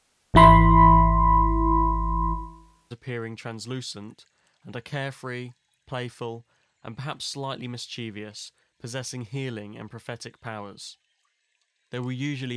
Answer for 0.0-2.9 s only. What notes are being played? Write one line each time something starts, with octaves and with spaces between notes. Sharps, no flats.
G#1 E3 E4 B5 C6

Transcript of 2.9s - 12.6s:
appearing translucent, and are carefree, playful, and perhaps slightly mischievous, possessing healing and prophetic powers. They will usually